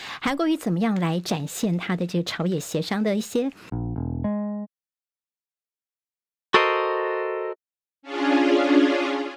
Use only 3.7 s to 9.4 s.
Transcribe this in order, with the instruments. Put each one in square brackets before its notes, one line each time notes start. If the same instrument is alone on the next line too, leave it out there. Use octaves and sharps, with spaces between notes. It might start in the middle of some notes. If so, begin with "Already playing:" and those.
[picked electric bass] A#1
E1
G#3
[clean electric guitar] F#4 A4 A#4 C5 D#5
[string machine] C#4 D4 F4 G#4